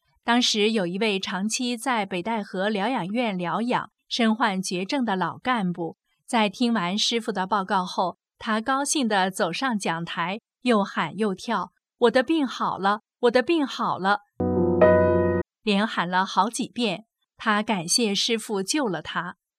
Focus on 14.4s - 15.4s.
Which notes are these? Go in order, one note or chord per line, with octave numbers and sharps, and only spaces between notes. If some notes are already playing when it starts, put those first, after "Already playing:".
Already playing: F#2 B3 D#4
F3
F#2 B4 D#5
F3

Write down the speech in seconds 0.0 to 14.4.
当时有一位长期在北戴河疗养院疗养、身患绝症的老干部，在听完师傅的报告后。他高兴地走上讲台，又喊又跳：“我的病好了，我的病好了！”